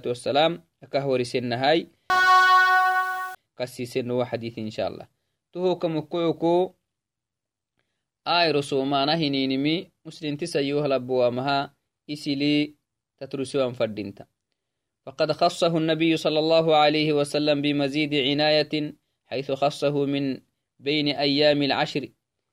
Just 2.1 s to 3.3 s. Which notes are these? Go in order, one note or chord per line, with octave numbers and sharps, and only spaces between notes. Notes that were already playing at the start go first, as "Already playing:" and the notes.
Already playing: F#4